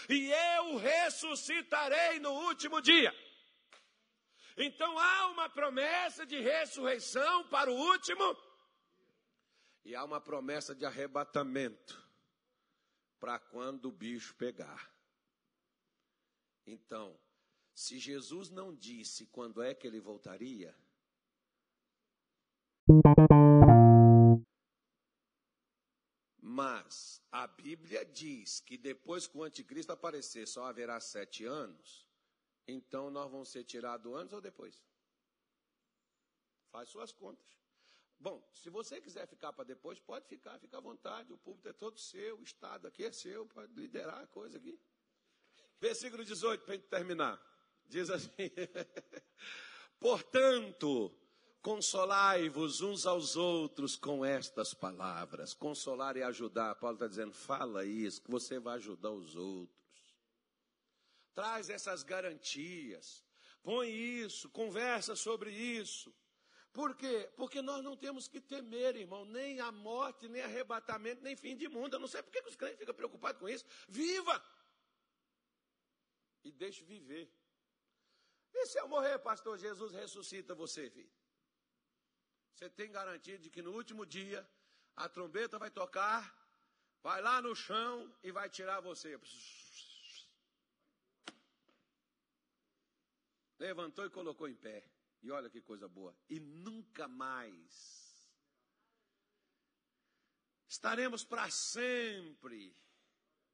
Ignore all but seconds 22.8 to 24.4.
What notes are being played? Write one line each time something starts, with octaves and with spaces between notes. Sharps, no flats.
D#3
D3
D#3
D3
A2
A#2